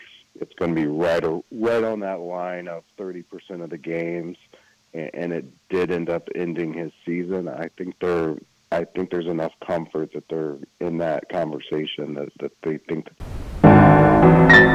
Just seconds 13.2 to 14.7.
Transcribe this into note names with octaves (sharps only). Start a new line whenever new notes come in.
G#1 D2 D3
F2 E3 F#3
A6 A#6